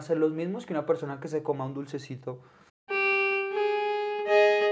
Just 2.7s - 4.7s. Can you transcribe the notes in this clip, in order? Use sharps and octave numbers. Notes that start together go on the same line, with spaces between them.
G4
G#4
G#4 D#5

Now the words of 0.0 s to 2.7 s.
ser los mismos que una persona que se coma un dulcecito